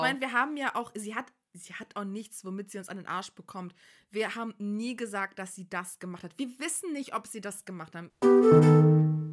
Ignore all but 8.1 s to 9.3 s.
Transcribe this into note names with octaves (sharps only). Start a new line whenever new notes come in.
B3 G4
A4
D#3
A4